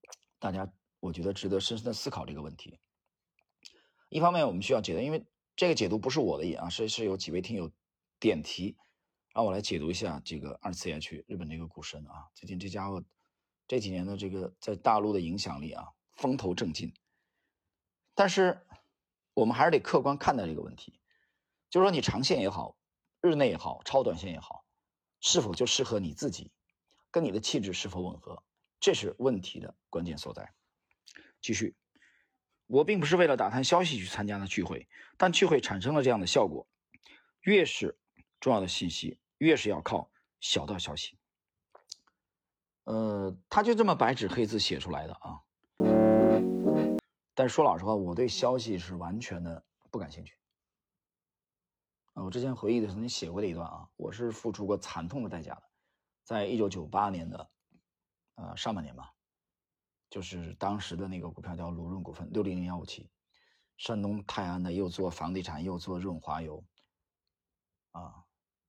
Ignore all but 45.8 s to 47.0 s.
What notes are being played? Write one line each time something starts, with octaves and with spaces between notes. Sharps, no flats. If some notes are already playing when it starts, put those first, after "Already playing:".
Already playing: A2 F#3 A3 D4
F#3 A#3 C#4 F#4
D#3 G3 A#3 D#4 G4 C5